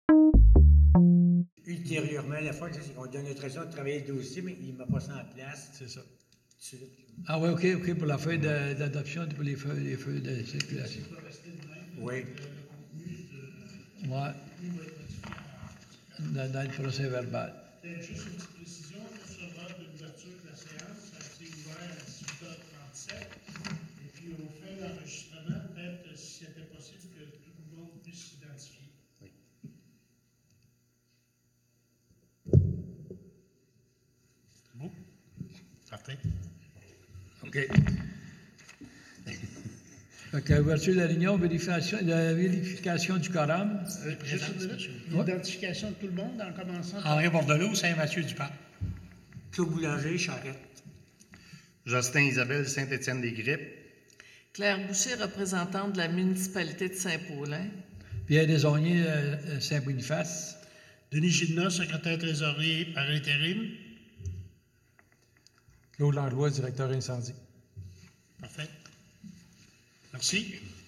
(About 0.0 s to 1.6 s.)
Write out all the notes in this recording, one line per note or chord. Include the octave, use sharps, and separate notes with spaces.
D#4
G#1
D2
F3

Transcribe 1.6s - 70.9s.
Ultérieurement, la fois, c'est qu'on donne l'autorisation de travailler le dossier, mais il ne met pas ça en place C'est ça. tout de suite. Ah oui, OK, OK, pour la feuille d'adoption pour les feux, les feux de circulation. Oui. Ouais. Dans, dans le procès verbal. Peut-être juste une petite précision, vote de l'ouverture de la séance, ça a été ouvert à 18h37. Et puis, on fait l'enregistrement, peut-être, euh, si c'était possible, que tout le monde puisse s'identifier. Bon. Parfait. OK. Fait que, ouverture de la réunion, vérification, la vérification du quorum. Juste une minute. L'identification de tout le monde en commençant par André Bordelot, Saint-Mathieu-du-Parc. Claude Boulanger, Charrette. Justin Isabelle, Saint-Étienne-des-Grippes. Claire Boucher, représentante de la municipalité de Saint-Paulin. Pierre Desaunier, euh, euh, Saint-Boniface. Denis Gilna, secrétaire trésorier par intérim. Claude Langlois, directeur incendie. Parfait. Merci.